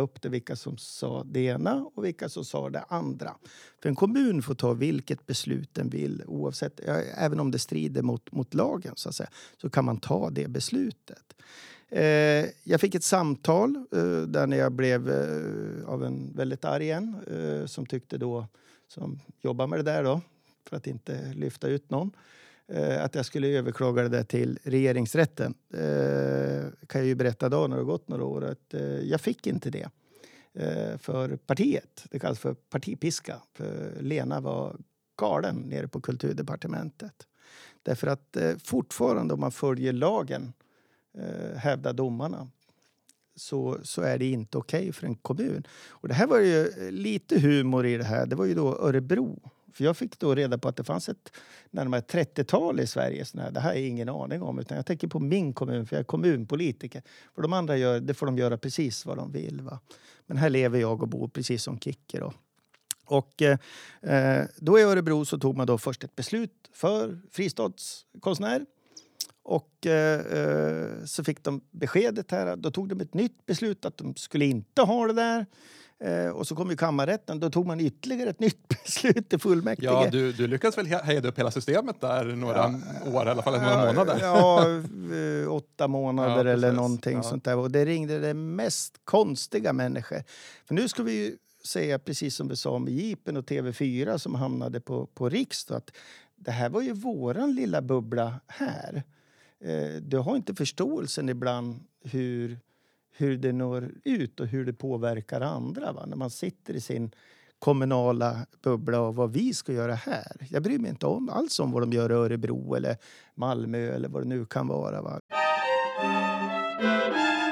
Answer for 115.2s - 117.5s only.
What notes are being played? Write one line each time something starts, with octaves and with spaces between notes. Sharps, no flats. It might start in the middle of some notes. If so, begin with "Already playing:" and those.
D#5 G5 A5 A#5
C5 A#5
G3 C#4 D#5 A5
E5
A3 G4 B4 C5 E5
D#4 E4 F5 G#5 A5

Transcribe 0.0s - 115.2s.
upp det vilka som sa det ena och vilka som sa det andra. För en kommun får ta vilket beslut den vill oavsett, även om det strider mot, mot lagen så att säga, så kan man ta det beslutet. Eh, jag fick ett samtal eh, där när jag blev eh, av en väldigt arg en eh, som tyckte då, som jobbar med det där då, för att inte lyfta ut någon, eh, att jag skulle överklaga det där till regeringsrätten. Eh, kan jag ju berätta då när det har gått några år att eh, jag fick inte det eh, för partiet. Det kallas för partipiska. För Lena var galen nere på kulturdepartementet. Därför att eh, fortfarande om man följer lagen eh, hävdar domarna så, så är det inte okej för en kommun. Och det här var ju eh, lite humor i det här. Det var ju då Örebro. För jag fick då reda på att det fanns ett närmare 30-tal i Sverige. Såna här. Det här är ingen aning om. Utan jag tänker på min kommun, för jag är kommunpolitiker. För de andra gör, det får de göra precis vad de vill. Va? Men här lever jag och bor precis som Kicke. Då. Och eh, eh, då i Örebro så tog man då först ett beslut för fristadskonstnär. Och eh, eh, så fick de beskedet här. Då tog de ett nytt beslut att de skulle inte ha det där. Eh, och så kom ju kammarrätten. Då tog man ytterligare ett nytt beslut i fullmäktige. Ja, du, du lyckades väl he- hejda upp hela systemet där några år, i alla fall några månader? Ja, eh, åtta månader Ja, eller någonting Ja. sånt där. Och det ringde det mest konstiga människor. För nu ska vi ju säga, precis som vi sa med Jeepen och TV4 som hamnade på, på Riks, att det här var ju våran lilla bubbla här. Eh, du har inte förståelsen ibland hur, hur det når ut och hur det påverkar andra. Va? När man sitter i sin kommunala bubbla och vad vi ska göra här. Jag bryr mig inte om, alls om vad de gör i Örebro eller Malmö eller vad det nu kan vara. Va?